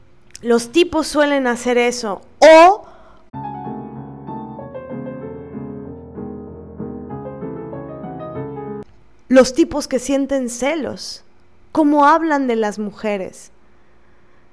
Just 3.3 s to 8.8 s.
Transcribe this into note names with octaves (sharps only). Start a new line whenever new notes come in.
C#2 A5
G#5
F#5
C3 D#3 A3 G#5
C#2
C3 D#3 A3 A5
E1 C#5
C5
E2 C#3 G#3 C5
C5
E1 A4
E2 C#3 G#3
E1
E2 D#3 G#3
E1
E2 D#3 G#3
C#2 G#4
C5
C3 E3 A4
A4
C#2 C#5
D#5
C3 E3 F#5
D#5
C#2 A4
G#4
G#3